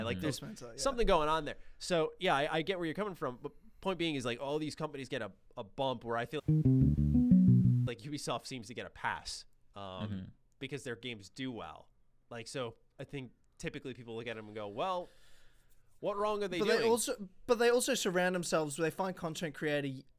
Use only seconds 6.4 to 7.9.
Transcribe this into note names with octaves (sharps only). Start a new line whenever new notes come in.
D#3
C3
D2
D2
B3
F#3
B2
B2